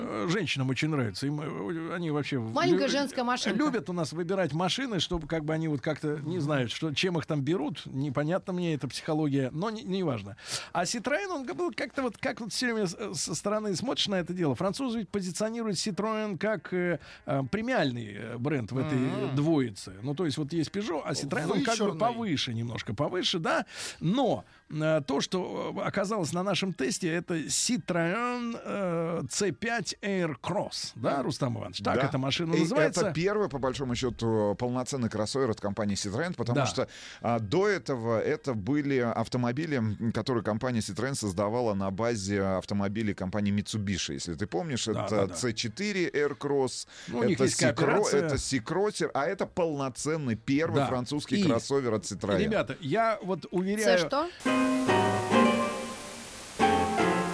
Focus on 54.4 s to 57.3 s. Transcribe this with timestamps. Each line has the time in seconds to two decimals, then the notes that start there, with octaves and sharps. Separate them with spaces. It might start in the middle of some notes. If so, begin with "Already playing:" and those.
54.46 C4 B4 D#5
54.87 B1 G#2 G3 F#4 D#5 A#5
55.31 G3 G#3 A#3 E4 B4 C5
55.45 D5
56.59 F2 A3 C#4 E4 G#4 G5
56.98 F3 F#3 G#3 E4 A4 F5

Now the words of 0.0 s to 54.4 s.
Э, Женщинам очень нравится. Им, э, они вообще... Маленькая лю- женская машинка. Любят у нас выбирать машины, чтобы, как бы, они вот как-то не знают, что, чем их там берут. Непонятно мне эта психология, но не, не важно. А Citroën, он был как-то вот, как вот все время с- со стороны смотришь на это дело. Французы ведь позиционируют Citroën как э, э, премиальный э, бренд в этой Мгм. двоице. Ну, то есть вот есть Peugeot, а Citroën, он как бы. Повыше немножко, повыше, да. Но э, то, что э, оказалось на нашем тесте, это Citroën э, C5 Air Cross, да, Рустам Иванович? Так Да. эта машина И называется. Это первый, по большому счету, полноценный кроссовер от компании Citroën, потому Да. что а, до этого это были автомобили, которые компания Citroën создавала на базе автомобилей компании Mitsubishi. Если ты помнишь, Да, это да, да. C4 Aircross, Ну, у них это, кооперация. это C-Crosser, а это полноценный первый Да. французский И, кроссовер от Citroën. Ребята, я вот уверяю... Це что?